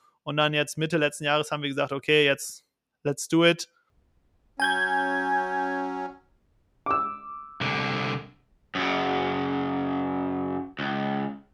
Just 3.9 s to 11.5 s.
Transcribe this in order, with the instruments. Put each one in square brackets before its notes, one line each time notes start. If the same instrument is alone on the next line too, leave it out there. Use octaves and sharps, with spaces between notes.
[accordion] F#3 C#4 [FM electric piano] G#5 G6 G#6
[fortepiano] D6 E6
[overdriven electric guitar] C2 D3
F#2 C#3
C#2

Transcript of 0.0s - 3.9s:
Und dann jetzt Mitte letzten Jahres haben wir gesagt, okay, jetzt let's do it.